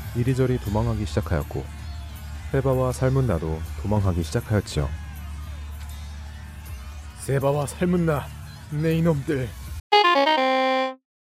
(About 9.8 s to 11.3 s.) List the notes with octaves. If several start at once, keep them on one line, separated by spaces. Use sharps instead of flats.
G#4
F4
C#4
D#4
C4